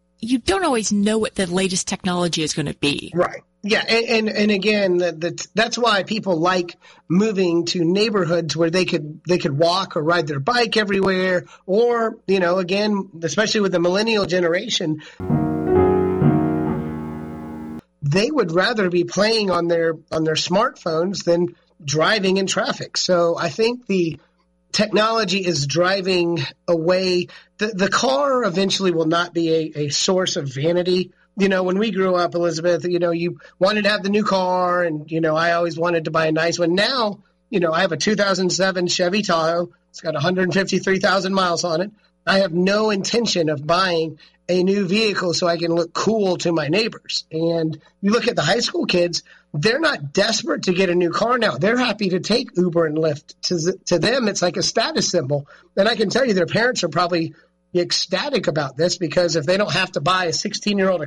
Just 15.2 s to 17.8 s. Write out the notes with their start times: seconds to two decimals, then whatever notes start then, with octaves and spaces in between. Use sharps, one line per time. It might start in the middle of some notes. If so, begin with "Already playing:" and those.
Already playing: F#2
15.30 D#3 A#3
15.67 F#4
15.75 F#2 G#4
16.21 D#3 A#3
16.67 D#2